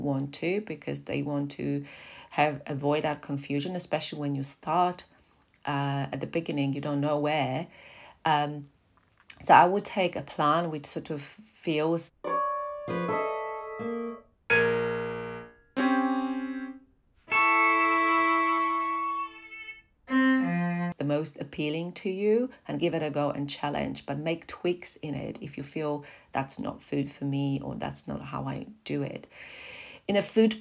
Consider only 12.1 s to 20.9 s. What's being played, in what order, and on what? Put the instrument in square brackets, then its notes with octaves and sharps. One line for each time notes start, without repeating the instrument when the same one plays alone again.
[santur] C#5 D5
[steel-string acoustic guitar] F3 B4
[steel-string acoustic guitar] A4 [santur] D#5 E5
[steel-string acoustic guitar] A#3
[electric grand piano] A#1 A#4 F6 G#6 C#7 D#7
C4 C#4 G4
[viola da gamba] E4 [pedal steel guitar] A4 [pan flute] C#6
[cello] C4
F3